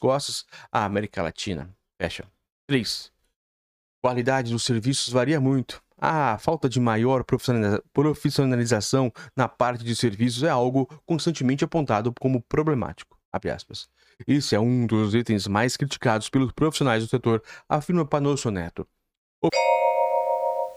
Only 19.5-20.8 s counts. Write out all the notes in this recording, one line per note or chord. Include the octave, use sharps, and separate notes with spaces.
C5 C#5 D#5 F5 A#5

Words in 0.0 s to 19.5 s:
costas à América Latina. Fecha. 3. Qualidade dos serviços varia muito. A falta de maior profissionalização na parte de serviços é algo constantemente apontado como problemático. Esse é um dos itens mais criticados pelos profissionais do setor, afirma Panosso Neto. O